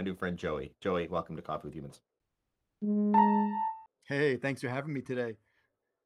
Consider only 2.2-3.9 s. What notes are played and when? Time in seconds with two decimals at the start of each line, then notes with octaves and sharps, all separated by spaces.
2.82 G#3
3.14 A5 A#5